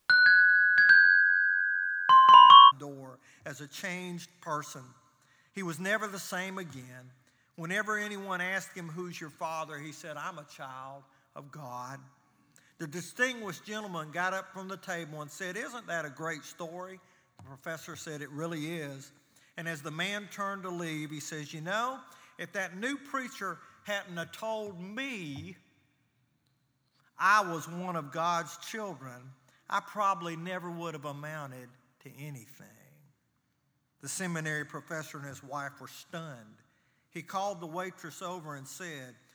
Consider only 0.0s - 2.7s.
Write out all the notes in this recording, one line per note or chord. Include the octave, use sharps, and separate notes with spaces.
F#6
G#6
G#6
G6
C6
C6
B5
C#6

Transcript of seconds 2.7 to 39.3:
door as a changed person. He was never the same again. Whenever anyone asked him, Who's your father? he said, I'm a child of God. The distinguished gentleman got up from the table and said, Isn't that a great story? The professor said, It really is. And as the man turned to leave, he says, You know, if that new preacher hadn't have told me I was one of God's children, I probably never would have amounted to anything. The seminary professor and his wife were stunned. He called the waitress over and said,